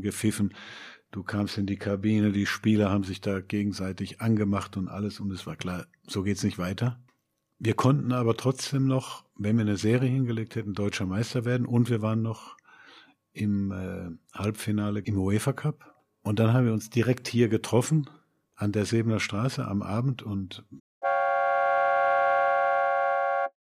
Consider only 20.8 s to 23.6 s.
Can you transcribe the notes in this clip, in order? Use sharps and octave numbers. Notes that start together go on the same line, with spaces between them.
C#5 F5 G5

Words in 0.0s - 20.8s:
gepfiffen, du kamst in die Kabine, die Spieler haben sich da gegenseitig angemacht und alles und es war klar, so geht's nicht weiter. Wir konnten aber trotzdem noch, wenn wir eine Serie hingelegt hätten, deutscher Meister werden und wir waren noch im äh, Halbfinale im UEFA Cup. Und dann haben wir uns direkt hier getroffen an der Sebener Straße am Abend und